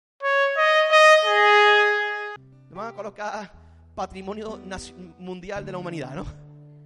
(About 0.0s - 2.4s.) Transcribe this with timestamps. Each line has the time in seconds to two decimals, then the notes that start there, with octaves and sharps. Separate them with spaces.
0.23 C#5
0.57 D#5
0.91 D#5
1.25 G#4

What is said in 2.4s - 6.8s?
Vamos a colocar patrimonio mundial de la humanidad, ¿no?